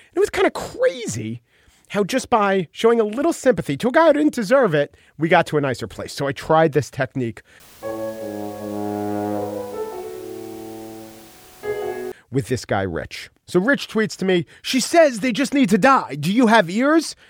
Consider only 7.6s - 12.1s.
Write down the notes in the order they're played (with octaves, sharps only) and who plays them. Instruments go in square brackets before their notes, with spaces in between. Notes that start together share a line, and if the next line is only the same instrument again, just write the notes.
[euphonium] A2 [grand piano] C#5
[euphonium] G#2
G#2
[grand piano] B4
B4
A4
F#4
[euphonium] A2
[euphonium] B2 [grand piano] G#4
[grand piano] F#4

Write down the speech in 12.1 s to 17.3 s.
with this guy, Rich. So Rich tweets to me, She says they just need to die. Do you have ears?